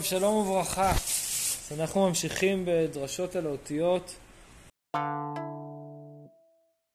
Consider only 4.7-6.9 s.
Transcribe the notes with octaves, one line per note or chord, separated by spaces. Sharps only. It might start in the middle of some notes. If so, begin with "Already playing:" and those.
D3 A4 B4 F5
E4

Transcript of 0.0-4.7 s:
שלום וברכה. אז אנחנו ממשיכים בדרשות על האותיות.